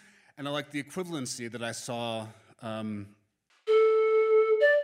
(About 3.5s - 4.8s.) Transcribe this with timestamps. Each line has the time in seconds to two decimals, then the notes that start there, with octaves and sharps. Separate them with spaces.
3.67 A4
4.60 D5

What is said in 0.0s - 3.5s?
and I liked the equivalency that I saw um,